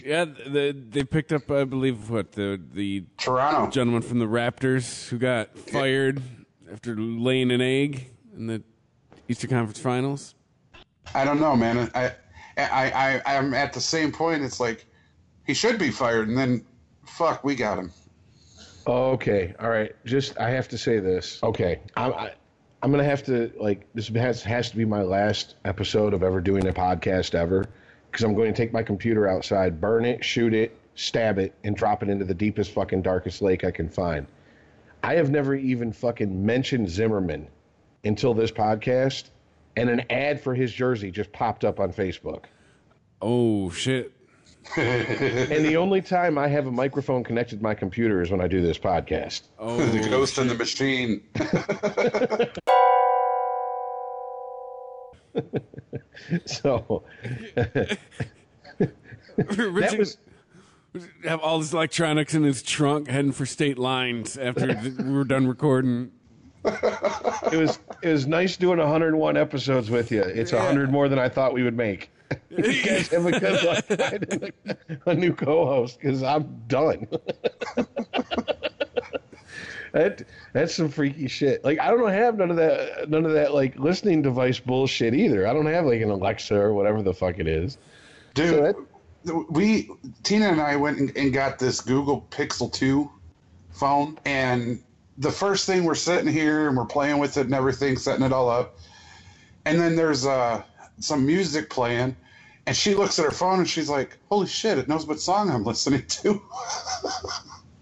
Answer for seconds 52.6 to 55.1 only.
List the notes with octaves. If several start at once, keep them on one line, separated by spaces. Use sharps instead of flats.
B4 C5 D5 F#5 G5 B5